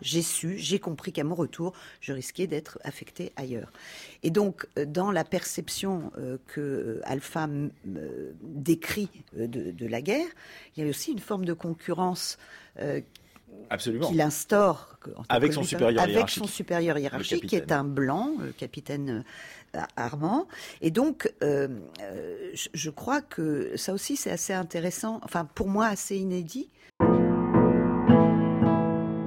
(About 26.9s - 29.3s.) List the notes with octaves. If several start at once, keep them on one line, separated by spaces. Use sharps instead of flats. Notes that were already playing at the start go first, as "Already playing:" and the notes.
B1 A2 F3 B3
B1 A2 F3 B3
A2 E3 B3 E4
A2 E3 B3 E4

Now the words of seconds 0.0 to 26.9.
J'ai su, j'ai compris qu'à mon retour, je risquais d'être affecté ailleurs. Et donc, euh, dans la perception euh, que euh, Alpha décrit de, la guerre, il y a aussi une forme de concurrence Absolument. qu'il instaure avec son supérieur avec son supérieur hiérarchique qui est un blanc, le capitaine Armand. Et donc, je, crois que ça aussi c'est assez intéressant, enfin pour moi assez inédit,